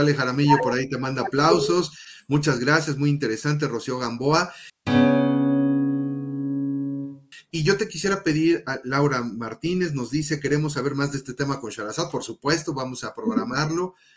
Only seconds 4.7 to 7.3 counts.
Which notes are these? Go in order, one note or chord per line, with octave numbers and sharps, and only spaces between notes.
C#3 B3 C#4 D4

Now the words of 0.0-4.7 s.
Ale Jaramillo por ahí te manda aplausos. Muchas gracias, muy interesante, Rocío Gamboa.